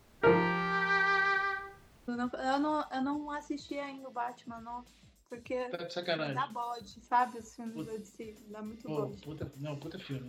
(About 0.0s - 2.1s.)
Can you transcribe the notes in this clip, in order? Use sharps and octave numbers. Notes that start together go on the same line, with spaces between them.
F3 G4 A#4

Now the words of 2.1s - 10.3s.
não- eu, não, eu não assisti ainda o Batman novo. Porque Tá sacanagem. dá bode, sabe? Os filmes da DC, dá muito Pô, bode. puta, não, puta filme.